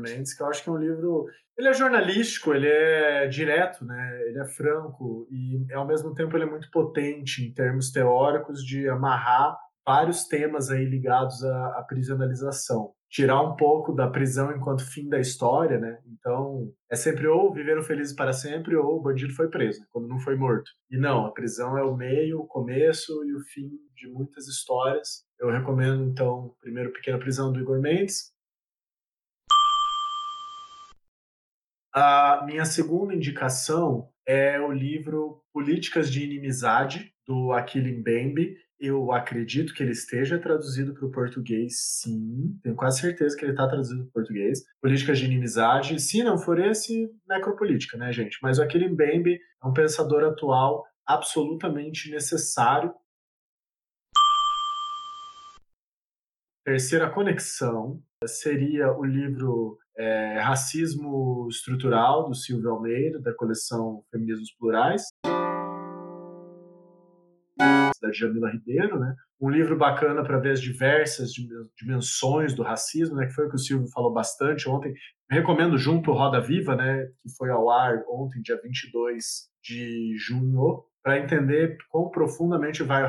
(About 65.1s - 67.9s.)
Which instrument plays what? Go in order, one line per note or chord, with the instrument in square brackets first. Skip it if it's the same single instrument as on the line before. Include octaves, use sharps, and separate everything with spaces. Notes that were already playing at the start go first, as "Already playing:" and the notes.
[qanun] F3 G3 D4
[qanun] C#3 G3 [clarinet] C#4 [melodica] F#5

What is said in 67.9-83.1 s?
da Jamila Ribeiro, né? Um livro bacana para ver as diversas dimensões do racismo, né? Que foi o que o Silvio falou bastante ontem. Recomendo junto Roda Viva, né? Que foi ao ar ontem, dia 22 de junho, para entender quão profundamente vai o